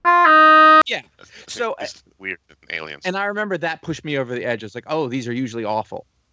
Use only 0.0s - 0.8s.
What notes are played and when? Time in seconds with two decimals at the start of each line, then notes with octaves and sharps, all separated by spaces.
0.05 F4
0.26 D#4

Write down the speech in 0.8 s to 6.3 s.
Yeah. So, it's weird than aliens. And I remember that pushed me over the edge. It's like, oh, these are usually awful.